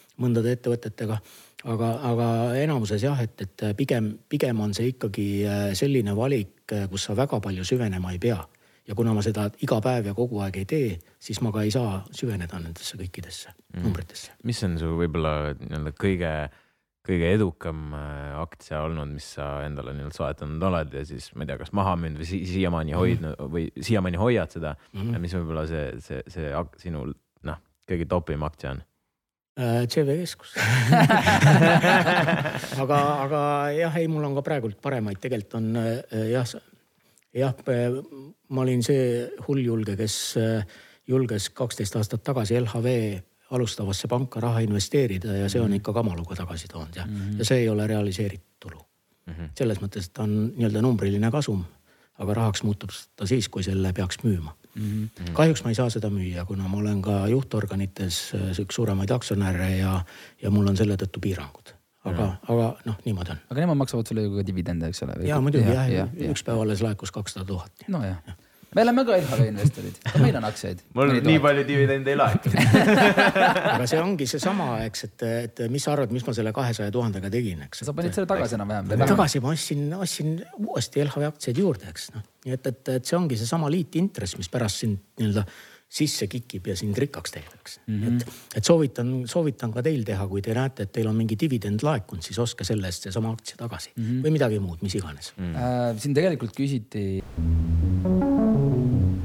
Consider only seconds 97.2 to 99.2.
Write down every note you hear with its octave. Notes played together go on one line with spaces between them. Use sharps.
E2
E2
F#2
F#3
C#4
A3
C#3
B2
F#2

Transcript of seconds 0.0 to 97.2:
mõndade ettevõtetega aga, aga enamuses jah, et, et pigem, pigem on see ikkagi äh, selline valik, kus sa väga palju süvenema ei pea. ja kuna ma seda iga päev ja kogu aeg ei tee, siis ma ka ei saa süveneda nendesse kõikidesse mm. numbritesse. mis on su võib-olla nii-öelda kõige, kõige edukam äh, aktsia olnud, mis sa endale nii-öelda soetanud oled ja siis ma ei tea, kas maha müünud või si siiamaani hoidnud või siiamaani hoiad seda mm. -hmm. mis võib-olla see, see, see sinu noh, kõige topim aktsia on? Äh, CV keskus aga, aga jah, ei, mul on ka praegult paremaid, tegelikult on äh, jah, jah, ma olin see hulljulge, kes äh, julges kaksteist aastat tagasi LHV alustavasse panka raha investeerida ja see on ikka kamaluga tagasi toonud ja mm, -hmm. ja see ei ole realiseeritud tulu mm. -hmm. selles mõttes, et ta on nii-öelda numbriline kasum, aga rahaks muutub ta siis, kui selle peaks müüma mm. -hmm. kahjuks ma ei saa seda müüa, kuna ma olen ka juhtorganites äh, üks suuremaid aktsionäre ja, ja mul on selle tõttu piirangud. aga mm, -hmm. aga noh, niimoodi on. aga nemad maksavad sulle ju ka dividende, eks ole? ja muidugi jah ja,, üks päev alles laekus kakssada tuhat. nojah, me oleme ka LHV investorid, ka meil on aktsiaid. mul nii palju dividende ei laeku. aga see ongi seesama, eks, et, et mis sa arvad, mis ma selle kahesaja tuhandega tegin, eks. sa panid selle tagasi enam-vähem. tagasi ma ostsin, ostsin uuesti LHV aktsiaid juurde, eks noh. nii et, et, et see ongi seesama liitintress, mis pärast sind nii-öelda sisse kikib ja sind rikkaks teeb, eks mm. -hmm. et, et soovitan, soovitan ka teil teha, kui te näete, et teil on mingi dividend laekunud, siis ostke selle eest seesama aktsia tagasi mm -hmm. või midagi muud, mis iganes mm. Äh, siin tegelikult küsiti